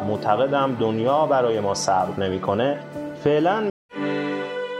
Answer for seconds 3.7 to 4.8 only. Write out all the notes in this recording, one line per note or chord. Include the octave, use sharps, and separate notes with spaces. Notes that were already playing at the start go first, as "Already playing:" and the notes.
D3 G3 D4 B4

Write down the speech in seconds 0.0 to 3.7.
معتقدم دنیا برای ما صبر نمی‌کنه فعلا